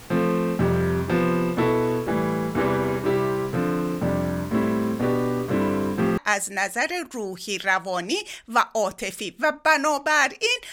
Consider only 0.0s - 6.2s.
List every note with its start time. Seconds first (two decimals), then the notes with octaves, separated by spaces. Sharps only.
0.10 F3 A3 C4
0.59 F2 C3 G3
1.08 C3 F3 B3
1.57 B2 B3 E4 A4
2.06 A2 E3 G3
2.55 E2 C3 E3 G3
3.04 C3 G3 C4 E4 G4
3.53 D3 F3 C4
4.02 F2 C3 G3 D4
4.51 A2 G3 C4 E4
5.00 B2 B3 D4 G4
5.48 G2 D3 G3 C4 E4
5.98 A2 F3 C4 G4